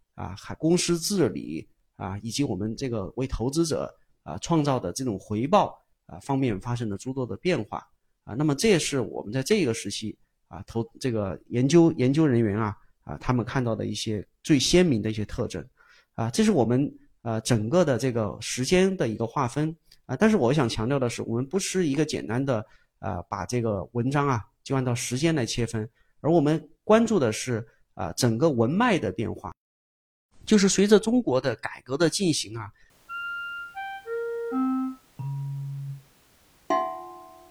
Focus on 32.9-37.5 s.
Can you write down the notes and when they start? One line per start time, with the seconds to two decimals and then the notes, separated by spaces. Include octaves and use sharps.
33.09 F6
33.76 G5
34.07 A#4
34.52 C4
35.19 C#3
36.70 D#4 F4 E5 F#5 G#5 C6